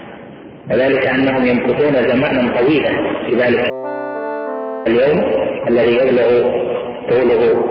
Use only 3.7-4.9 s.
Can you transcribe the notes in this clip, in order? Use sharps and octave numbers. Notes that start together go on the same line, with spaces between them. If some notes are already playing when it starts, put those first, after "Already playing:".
Already playing: C3
D4
A3
C4